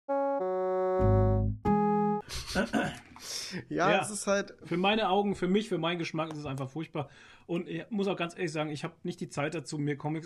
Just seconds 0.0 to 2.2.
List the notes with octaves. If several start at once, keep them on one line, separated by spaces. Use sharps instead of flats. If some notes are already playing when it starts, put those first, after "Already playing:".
C#4
F#3
G#1 D3
E3 G#3 G#4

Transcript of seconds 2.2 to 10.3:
Ja, Ja. es ist halt, Für meine Augen, für mich, für meinen Geschmack ist es einfach furchtbar. Und ich muss auch ganz ehrlich sagen, ich habe nicht die Zeit dazu, mir Comics